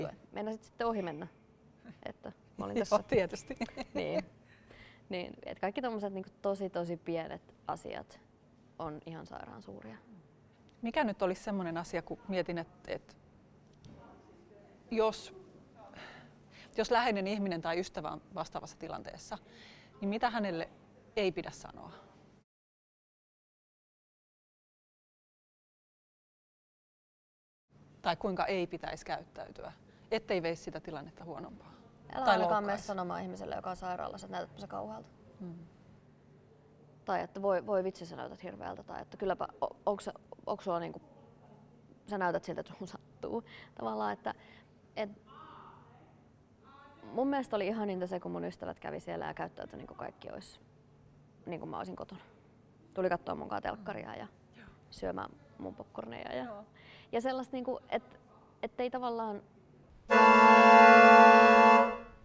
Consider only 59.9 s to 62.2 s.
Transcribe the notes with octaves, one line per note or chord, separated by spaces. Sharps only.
A3 A#3 B4 C#5 F5 A5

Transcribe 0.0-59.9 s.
että meinasit sitten ohi mennä. Että mä olin Joo, tässä. tietysti. niin. Niin. Että kaikki tommoset niin tosi tosi pienet asiat on ihan sairaan suuria. Mikä nyt olisi semmoinen asia, kun mietin, että, että jos, jos läheinen ihminen tai ystävä on vastaavassa tilanteessa, niin mitä hänelle ei pidä sanoa? Tai kuinka ei pitäisi käyttäytyä, ettei veisi sitä tilannetta huonompaa. Älä Tai ainakaan mene sanomaan ihmiselle, joka on sairaalassa, että näytätkö sä kauhealta. Tai että voi, voi vitsi, sä näytät hirveältä. Tai että kylläpä, onko, onko sulla niinku, sä näytät siltä, että sun sattuu. Tavallaan, että et, mun mielestä oli ihan niitä se, kun mun ystävät kävi siellä ja käyttäytyi niin kuin kaikki olisi, niin kuin mä olisin kotona. Tuli katsoa mun kanssa telkkaria ja syömään mun popcorneja. Ja, Joo. ja sellaista, niin kuin, että et ei tavallaan